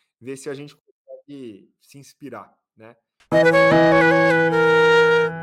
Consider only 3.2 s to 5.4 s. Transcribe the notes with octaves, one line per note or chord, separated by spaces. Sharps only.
E3 D#5
B4
C#5
E3 D#5
C#5
B4
C#5
B4
A#4